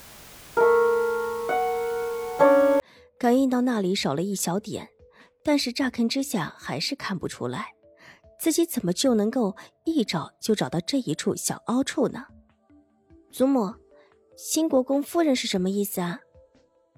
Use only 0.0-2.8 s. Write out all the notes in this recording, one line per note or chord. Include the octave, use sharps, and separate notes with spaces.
A3 A#4
F#5
C#4 D4 C#5 D5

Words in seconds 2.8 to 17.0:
感应到那里少了一小点，但是乍看之下还是看不出来。自己怎么就能够一找就找到这一处小凹处呢？祖母，新国公夫人是什么意思啊？